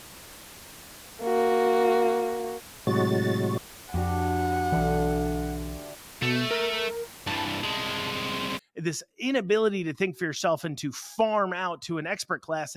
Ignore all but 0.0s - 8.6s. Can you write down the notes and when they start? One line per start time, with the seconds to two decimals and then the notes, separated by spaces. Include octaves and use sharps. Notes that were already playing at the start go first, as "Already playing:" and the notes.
1.23 A#3 F#4
2.87 A2 C3 F#3 G#3 F#4 A6
3.94 F2 D4 F#4 G4 F#5
4.72 B1 D3 E3 E5
6.22 B2 A3
6.51 A#4
7.27 G2 E3 A5
7.64 C2 G#3